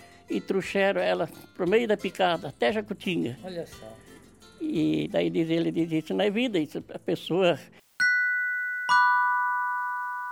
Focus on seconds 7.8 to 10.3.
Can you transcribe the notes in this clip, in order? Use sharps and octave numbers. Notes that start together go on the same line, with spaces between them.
F#6 B6
B5 D6 F#6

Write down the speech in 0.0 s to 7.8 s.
E trouxeram ela pro meio da picada, até Jacutinga. Olha só. E daí diz ele, diz, isso não é vida, isso, a pessoa